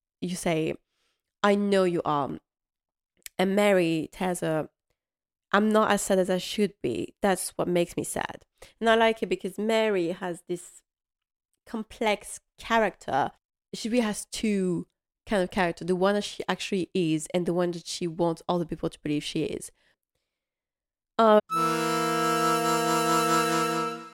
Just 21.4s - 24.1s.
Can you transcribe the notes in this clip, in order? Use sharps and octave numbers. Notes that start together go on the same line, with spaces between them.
E3 A#3 E6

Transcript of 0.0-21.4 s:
you say, I know you are. And Mary tells her, I'm not as sad as I should be. That's what makes me sad. And I like it because Mary has this complex character. She really has two kind of character the one that she actually is and the one that she wants other people to believe she is. Oh